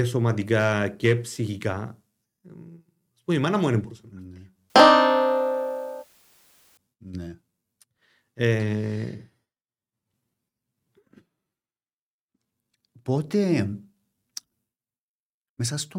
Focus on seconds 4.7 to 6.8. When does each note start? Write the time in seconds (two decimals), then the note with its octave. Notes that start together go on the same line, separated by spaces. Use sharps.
4.76 C4 D4 D#4